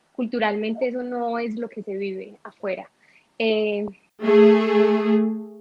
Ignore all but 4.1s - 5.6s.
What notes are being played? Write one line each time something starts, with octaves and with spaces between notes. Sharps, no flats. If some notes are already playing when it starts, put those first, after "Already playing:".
A3 G#4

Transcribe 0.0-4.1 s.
culturalmente eso no es lo que se vive afuera. Em,